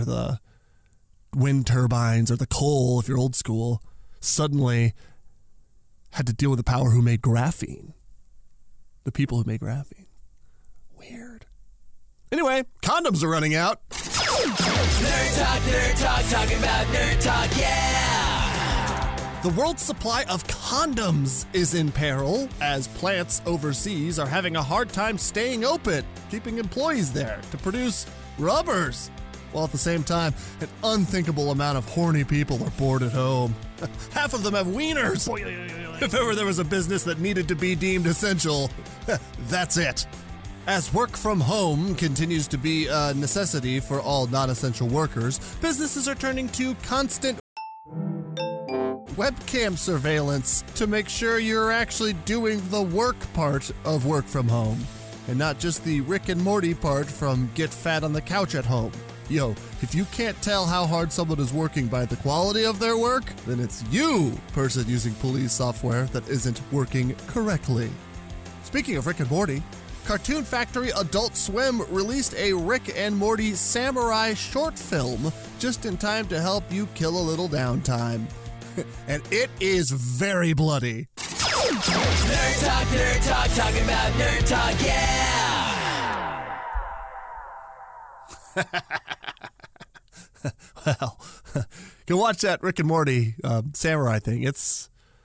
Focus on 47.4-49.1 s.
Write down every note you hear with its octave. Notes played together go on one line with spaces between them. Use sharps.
A5
D#3 E3 G3
A3 C5 A5
G2 C3 G5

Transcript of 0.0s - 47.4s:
the wind turbines or the coal, if you're old school, suddenly had to deal with the power who made graphene. The people who made graphene. Weird. Anyway, condoms are running out. Nerd Talk, Nerd Talk, talking about Nerd Talk, yeah! The world's supply of condoms is in peril as plants overseas are having a hard time staying open, keeping employees there to produce rubbers. While at the same time, an unthinkable amount of horny people are bored at home. Half of them have wieners. If ever there was a business that needed to be deemed essential, that's it. As work from home continues to be a necessity for all non essential workers, businesses are turning to constant